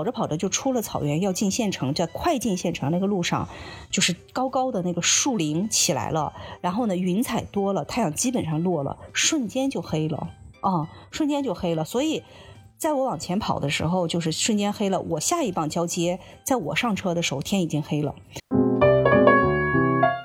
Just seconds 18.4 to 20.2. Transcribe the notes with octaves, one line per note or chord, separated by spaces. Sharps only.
B2 G#3 C4
C2 D5
C#5
B2 G#3 C4 D5
C#5
D2
C3 E3
F5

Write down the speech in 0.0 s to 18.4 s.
跑着跑着就出了草原，要进县城，在快进县城那个路上，就是高高的那个树林起来了，然后呢，云彩多了，太阳基本上落了，瞬间就黑了啊，瞬间就黑了。所以，在我往前跑的时候，就是瞬间黑了。我下一棒交接，在我上车的时候，天已经黑了。